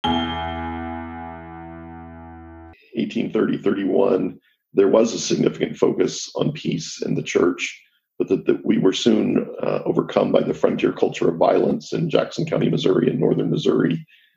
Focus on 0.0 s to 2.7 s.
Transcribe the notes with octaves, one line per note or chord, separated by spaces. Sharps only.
E2 G#5 G7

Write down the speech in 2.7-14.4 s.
1830 31, there was a significant focus on peace in the church, but that, that we were soon uh, overcome by the frontier culture of violence in Jackson County, Missouri, and northern Missouri.